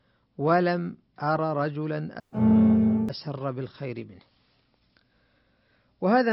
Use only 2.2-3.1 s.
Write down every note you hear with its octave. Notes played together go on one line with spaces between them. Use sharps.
A#1 F#2 G3 A3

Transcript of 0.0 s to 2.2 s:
ولم أرى رجلا